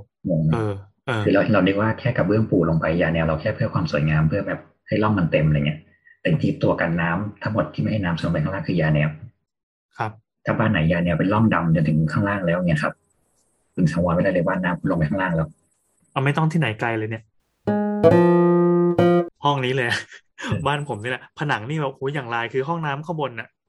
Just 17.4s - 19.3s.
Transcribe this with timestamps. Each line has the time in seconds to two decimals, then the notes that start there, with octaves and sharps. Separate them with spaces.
17.67 G#3
18.04 E3
18.11 F3
18.98 F3